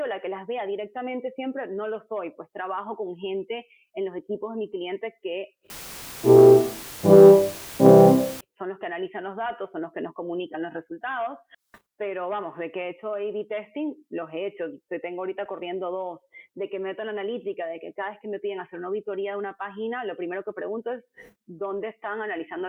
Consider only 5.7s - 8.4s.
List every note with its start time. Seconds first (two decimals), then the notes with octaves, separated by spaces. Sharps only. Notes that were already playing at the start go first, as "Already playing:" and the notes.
6.25 B2 A3 E4 G4
7.02 G2 E3 G3
7.80 C3 E3 G3 C4